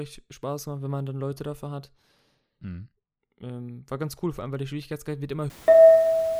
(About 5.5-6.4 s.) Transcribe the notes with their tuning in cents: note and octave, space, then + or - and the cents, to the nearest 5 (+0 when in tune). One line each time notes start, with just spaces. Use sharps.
E5 -20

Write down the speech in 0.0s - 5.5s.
recht Spaß gemacht, wenn man dann Leute dafür hat. Mhm. Ähm, war ganz cool, vor allem weil der Schwierigkeitsgrad wird immer